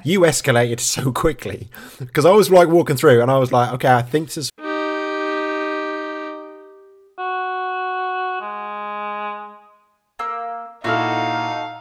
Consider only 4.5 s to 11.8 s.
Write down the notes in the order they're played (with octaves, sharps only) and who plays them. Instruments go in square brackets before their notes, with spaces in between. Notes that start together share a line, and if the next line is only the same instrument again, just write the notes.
[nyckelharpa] D#4 G4
[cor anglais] F#4
G#3
[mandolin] A#3 E6
[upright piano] A#2 E4 F6 [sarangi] D#4 [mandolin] F#4 A4 [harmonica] F5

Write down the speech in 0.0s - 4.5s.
you escalated so quickly because I was like walking through, and I was like, okay, I think this is